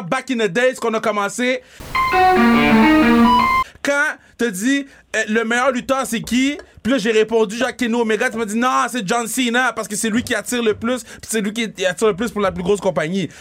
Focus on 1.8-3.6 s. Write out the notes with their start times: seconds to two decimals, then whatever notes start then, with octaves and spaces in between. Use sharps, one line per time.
1.96 C6
2.13 F#4
2.37 A#3
2.53 D3
2.70 A3
2.82 D#4
3.02 A#3
3.25 B5
3.40 C6